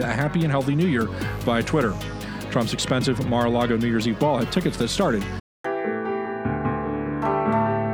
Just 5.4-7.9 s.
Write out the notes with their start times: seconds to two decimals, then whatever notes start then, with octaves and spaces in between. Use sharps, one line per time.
5.64 E3 G4
5.85 A3
6.05 G4
6.25 G4
6.45 D2
6.65 D2
6.85 D3
7.06 D3
7.22 G3 A3 G4
7.45 A2
7.52 A3
7.66 G4